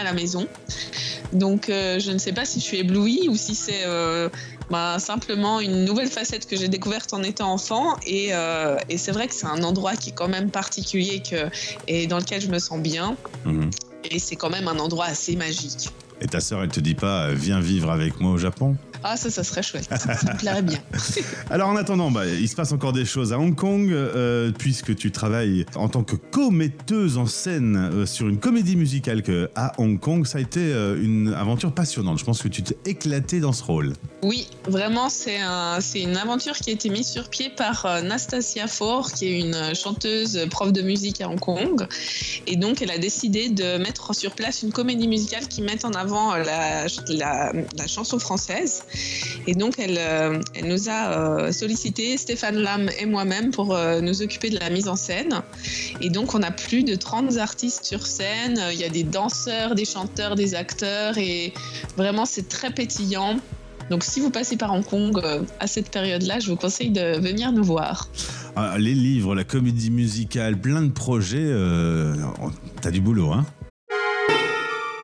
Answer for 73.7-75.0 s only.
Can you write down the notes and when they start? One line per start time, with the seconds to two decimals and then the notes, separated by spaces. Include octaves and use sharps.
73.90 G#4 A#4 F#5 C6
74.29 A4 D#6
74.68 D6